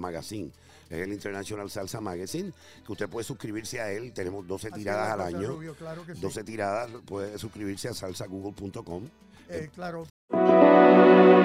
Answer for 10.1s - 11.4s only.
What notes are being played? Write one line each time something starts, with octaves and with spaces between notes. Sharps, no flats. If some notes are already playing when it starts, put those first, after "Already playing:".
F#3 B3 E4 F#4
E4
D4